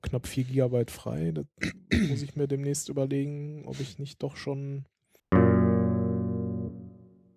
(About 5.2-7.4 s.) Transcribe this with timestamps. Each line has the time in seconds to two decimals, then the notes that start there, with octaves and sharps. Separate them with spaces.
5.32 F#2 A#2